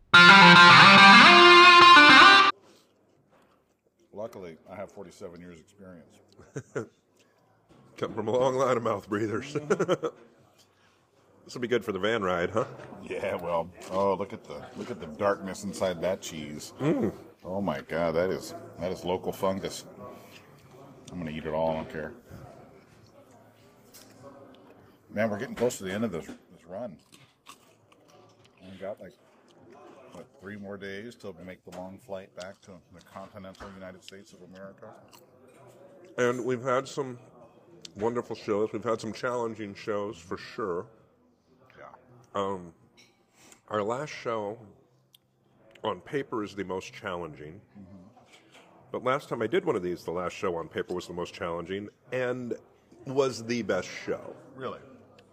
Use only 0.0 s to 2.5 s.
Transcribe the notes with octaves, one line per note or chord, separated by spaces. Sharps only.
F3
G3
F3
F3
C3
G3
G3
A#3
F4
F4
D4
C4
G4